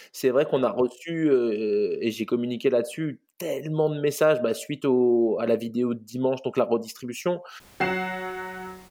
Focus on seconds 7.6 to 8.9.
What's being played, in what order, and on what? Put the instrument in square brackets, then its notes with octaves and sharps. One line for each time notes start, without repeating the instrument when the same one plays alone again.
[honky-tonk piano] F#3 F#5 C7 E7